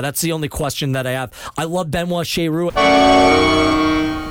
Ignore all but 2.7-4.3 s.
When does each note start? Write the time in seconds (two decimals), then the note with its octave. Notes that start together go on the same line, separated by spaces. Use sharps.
2.77 F#2 A3 D5 F#5 C#6
3.30 D#3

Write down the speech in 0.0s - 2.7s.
That's the only question that I have. I love Benoit Cheyrou.